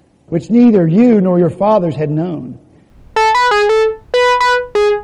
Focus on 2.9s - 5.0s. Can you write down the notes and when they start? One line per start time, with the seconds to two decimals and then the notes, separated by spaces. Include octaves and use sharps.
3.16 A4
3.35 B4
3.51 G#4
3.69 A4
4.14 B4
4.40 B4
4.75 G#4